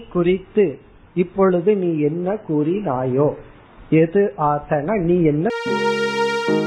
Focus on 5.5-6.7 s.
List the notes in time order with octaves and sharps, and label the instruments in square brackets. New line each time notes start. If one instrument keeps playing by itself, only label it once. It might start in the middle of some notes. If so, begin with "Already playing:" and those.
Already playing: [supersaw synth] A#4
[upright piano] C#3 G#3 C#4 F#4
D#3 G#3 D#4 F#4